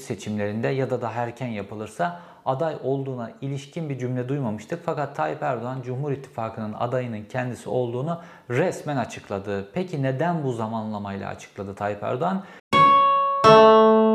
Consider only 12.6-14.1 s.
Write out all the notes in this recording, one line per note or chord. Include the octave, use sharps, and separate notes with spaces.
C#5
A3